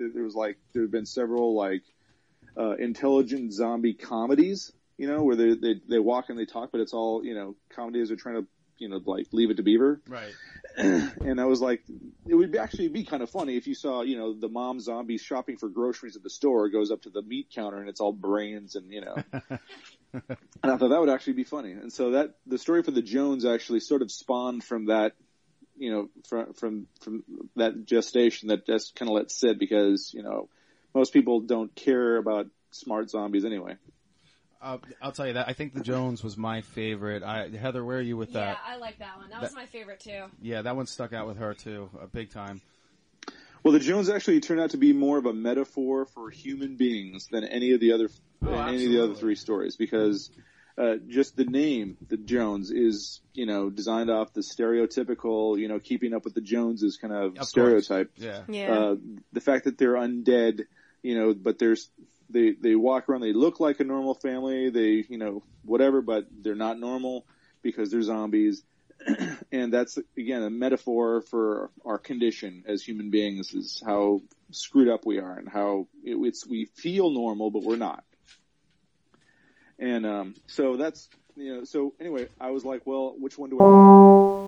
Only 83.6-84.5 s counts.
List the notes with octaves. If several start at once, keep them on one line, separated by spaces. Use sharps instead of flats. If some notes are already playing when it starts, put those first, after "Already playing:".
Already playing: G3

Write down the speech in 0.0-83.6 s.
There was like, there have been several like, uh, intelligent zombie comedies, you know, where they, they, they walk and they talk, but it's all, you know, comedies are trying to, you know, like leave it to Beaver. Right. And I was like, it would actually be kind of funny if you saw, you know, the mom zombie shopping for groceries at the store goes up to the meat counter and it's all brains and, you know, and I thought that would actually be funny. And so that, the story for the Jones actually sort of spawned from that, you know, from, from, from that gestation that just kind of let sit because, you know, most people don't care about smart zombies anyway. Uh, I'll tell you that. I think the Jones was my favorite. I, Heather, where are you with that? yeah. I like that one. That was my favorite too. Yeah, that one stuck out with her too, uh, big time. Well, the Jones actually turned out to be more of a metaphor for human beings than any of the other Oh, than any of the other three stories because uh, just the name, the Jones, is you know designed off the stereotypical, you know, keeping up with the Joneses kind of, Of course. stereotype. Yeah. Yeah. Uh, the fact that they're undead, you know, but there's they they walk around, they look like a normal family, they you know whatever, but they're not normal because they're zombies. and that's again a metaphor for our condition as human beings is how screwed up we are and how it, it's we feel normal but we're not. And um, so that's you know so anyway I was like well which one do